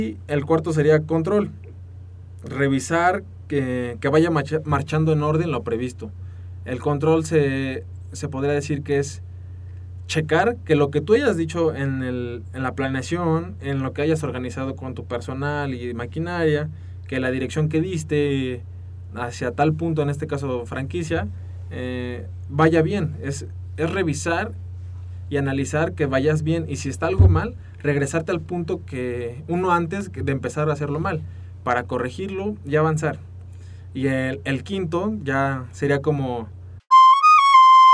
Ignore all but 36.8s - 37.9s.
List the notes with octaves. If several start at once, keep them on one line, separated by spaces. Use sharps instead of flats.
C6
C#6
D#6
C#6
C6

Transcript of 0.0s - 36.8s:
Y el cuarto sería control. Revisar que, que vaya marcha- marchando en orden lo previsto. El control se, se podría decir que es checar que lo que tú hayas dicho en, el, en la planeación, en lo que hayas organizado con tu personal y maquinaria, que la dirección que diste hacia tal punto, en este caso franquicia, eh, vaya bien. Es, es revisar y analizar que vayas bien y si está algo mal, regresarte al punto que uno antes de empezar a hacerlo mal, para corregirlo y avanzar. Y el, quinto ya sería como